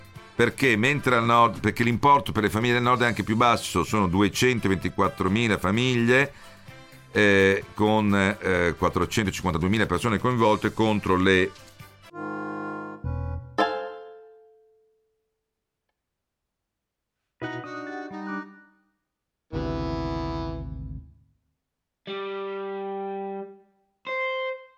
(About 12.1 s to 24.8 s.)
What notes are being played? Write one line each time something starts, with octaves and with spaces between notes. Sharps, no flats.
G#2 D#3 F4
E1 C#4 B4
A4 C5 F5 G#5
B2 D#4 E4 F#4 B4 D#5 F#5
D4 D#4 F#4 D#6
G4 F#5 A6
G3 D#4
D4 D6 F#6
G#1 D2 C3 E3 B3
G3
C5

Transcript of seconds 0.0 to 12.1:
Perché? Nord perché l'importo per le famiglie del nord è anche più basso sono 224 mila famiglie eh, con eh, 452 mila persone coinvolte contro le